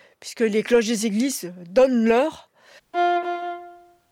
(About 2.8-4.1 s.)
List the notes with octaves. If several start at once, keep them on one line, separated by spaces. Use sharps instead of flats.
F4
F4